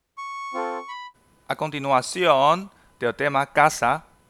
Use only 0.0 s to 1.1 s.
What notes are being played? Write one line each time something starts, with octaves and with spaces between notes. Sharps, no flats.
C#6
C4 F4 A4
B5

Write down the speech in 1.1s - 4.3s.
a continuación del tema casa,